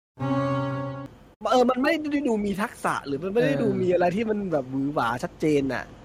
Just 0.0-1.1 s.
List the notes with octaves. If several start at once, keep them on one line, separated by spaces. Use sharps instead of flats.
C3 C#4